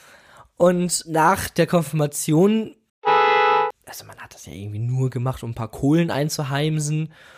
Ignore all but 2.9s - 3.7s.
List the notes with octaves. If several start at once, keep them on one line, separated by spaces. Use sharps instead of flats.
G#4 A4 B4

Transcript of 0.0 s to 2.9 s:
Und nach der Konfirmation,